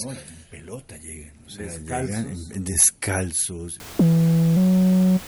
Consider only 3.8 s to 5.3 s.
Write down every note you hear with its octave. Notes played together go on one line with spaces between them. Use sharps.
E3
F#3